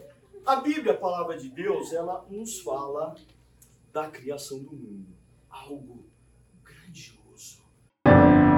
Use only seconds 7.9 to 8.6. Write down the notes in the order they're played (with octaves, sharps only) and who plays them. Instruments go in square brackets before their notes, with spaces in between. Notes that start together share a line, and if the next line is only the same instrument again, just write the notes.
[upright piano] G1 F2 D3 D5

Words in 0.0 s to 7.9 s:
A Bíblia, a palavra de Deus, ela nos fala da criação do mundo. Algo grandioso,